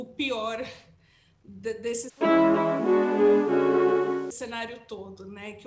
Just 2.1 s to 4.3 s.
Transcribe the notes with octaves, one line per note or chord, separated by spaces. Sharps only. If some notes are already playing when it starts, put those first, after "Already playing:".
E3 G#3 C#4 E4
E4
G#3 B3 D4 F#4
G#4
D3 G#3 C#4 F#4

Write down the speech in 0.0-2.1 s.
pior de, desse